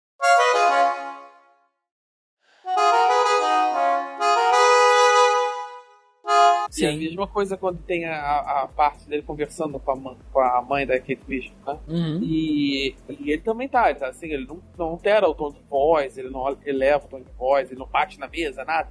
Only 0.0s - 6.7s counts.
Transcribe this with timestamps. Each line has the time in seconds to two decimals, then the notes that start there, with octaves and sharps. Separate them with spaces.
0.22 C#5 F5
0.38 B4 D#5
0.54 F4 G#4
0.70 C#4 F4
2.66 F#4
2.77 F4 G#4
2.92 F#4 A#4
3.09 G#4 B4
3.24 G#4 B4
3.40 D#4 F#4
3.72 C#4 F4
4.20 F4 G#4
4.36 F#4 A#4
4.52 G#4 B4
6.27 F4 G#4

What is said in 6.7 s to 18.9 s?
Sim. E a mesma coisa quando tem a, a parte dele conversando com a, mãe, com a mãe da Kate Bishop, né? Uhum. E, e ele também tá, ele tá assim, ele não, não altera o tom de voz, ele não eleva o tom de voz, ele não bate na mesa, nada.